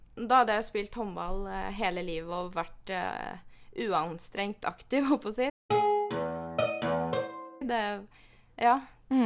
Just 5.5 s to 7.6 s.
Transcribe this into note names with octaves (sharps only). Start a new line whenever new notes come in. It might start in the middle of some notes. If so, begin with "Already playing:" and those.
G#4
E2
D#5
E2
C5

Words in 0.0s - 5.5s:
Da hadde jeg jo spilt håndball eh, hele livet og vært eh, uanstrengt aktiv, holdt på å si.